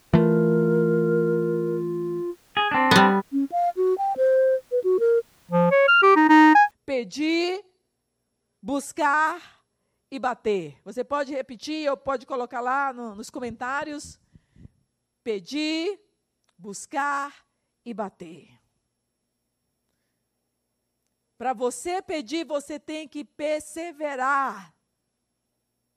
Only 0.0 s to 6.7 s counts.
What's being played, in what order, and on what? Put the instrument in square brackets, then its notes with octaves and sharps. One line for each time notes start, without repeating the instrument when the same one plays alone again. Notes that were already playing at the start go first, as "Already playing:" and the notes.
[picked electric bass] E3 A3 [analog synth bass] F4 [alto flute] A#4
[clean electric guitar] G#4
C4 D4
[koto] G3 B3
[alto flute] C#4
F5
F#4
G5
C5
B4
F#4
A#4
[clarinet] F3
C#5
F6
G4
D#4
D#4
G#5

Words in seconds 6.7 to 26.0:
Pedir, buscar e bater. Você pode repetir ou pode colocar lá no, nos comentários. Pedir, buscar e bater. Para você pedir, você tem que perseverar.